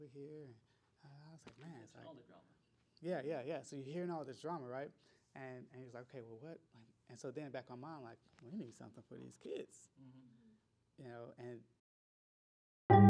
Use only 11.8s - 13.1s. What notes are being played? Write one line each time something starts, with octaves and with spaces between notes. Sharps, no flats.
G#2 G3 E4 G4